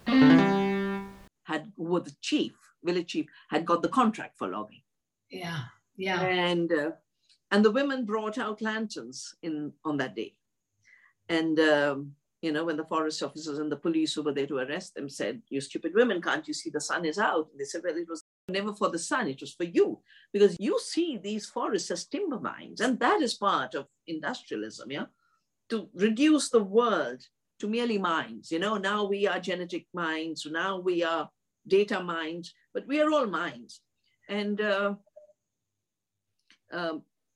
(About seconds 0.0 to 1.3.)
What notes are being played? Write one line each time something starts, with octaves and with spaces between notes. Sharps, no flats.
A#3
C4
D3
E3
G3